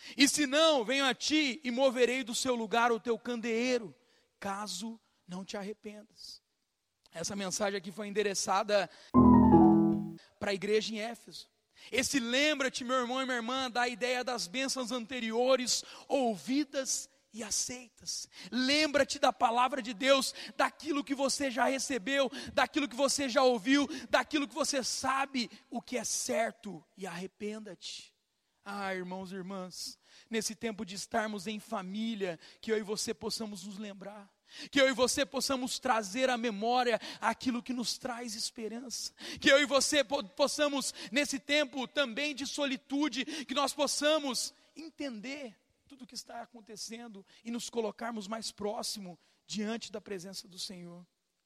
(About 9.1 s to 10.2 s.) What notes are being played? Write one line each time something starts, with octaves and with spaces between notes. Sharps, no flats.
E2 B2 G#3 C6
B5
A#5
A5
E3 G#3 G#5
F#5